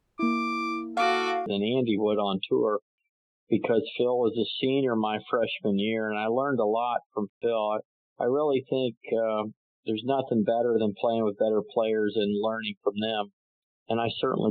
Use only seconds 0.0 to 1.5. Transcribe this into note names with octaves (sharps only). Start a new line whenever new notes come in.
A#3 E4 D6
F#4 A4 F5 D6